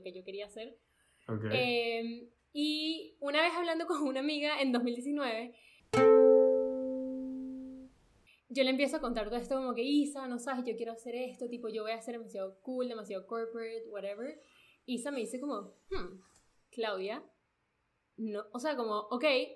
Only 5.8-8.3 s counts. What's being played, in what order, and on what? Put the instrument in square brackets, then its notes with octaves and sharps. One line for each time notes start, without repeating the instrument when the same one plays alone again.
[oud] C4 A4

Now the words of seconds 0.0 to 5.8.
que yo quería hacer. Okay. Eh, y una vez hablando con una amiga en 2019,